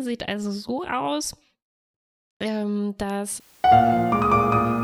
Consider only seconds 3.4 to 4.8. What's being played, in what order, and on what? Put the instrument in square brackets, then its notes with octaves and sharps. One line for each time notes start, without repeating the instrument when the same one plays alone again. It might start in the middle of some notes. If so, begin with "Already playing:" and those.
[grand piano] F#5
A#2 F5
F3
G#3 D6
D#6
A#2 D6
A#2 D#6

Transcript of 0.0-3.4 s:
sieht also so aus, ähm, dass